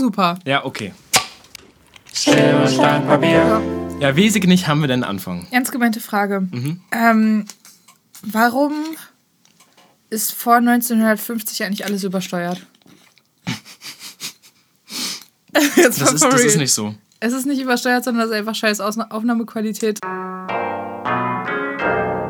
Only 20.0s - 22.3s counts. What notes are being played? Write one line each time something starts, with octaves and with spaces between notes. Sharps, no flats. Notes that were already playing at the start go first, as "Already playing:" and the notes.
F#3
G2 A#2 A#4 C5
B2 F#3 A3 F4
F3 G#3 C#4
B1 F2 D#3 G3 A#3 C5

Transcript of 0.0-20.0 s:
super. Ja, okay. Schere, Stein, Papier. Ja, wie nicht haben wir denn Anfang? Ernst gemeinte Frage. Mhm. Ähm, warum ist vor 1950 eigentlich alles übersteuert? Jetzt Das ist, das ist nicht so. Es ist nicht übersteuert, sondern es ist einfach scheiß Ausna- Aufnahmequalität